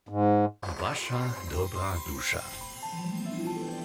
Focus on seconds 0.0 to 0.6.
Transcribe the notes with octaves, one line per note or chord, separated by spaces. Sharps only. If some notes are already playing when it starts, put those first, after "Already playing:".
G#2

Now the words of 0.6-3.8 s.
wasza dobra dusza.